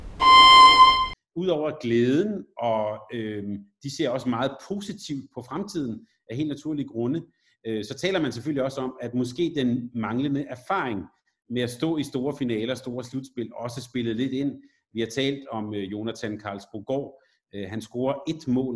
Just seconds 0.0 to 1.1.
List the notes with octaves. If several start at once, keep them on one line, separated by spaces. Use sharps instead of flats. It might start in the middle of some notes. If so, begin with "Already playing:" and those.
C6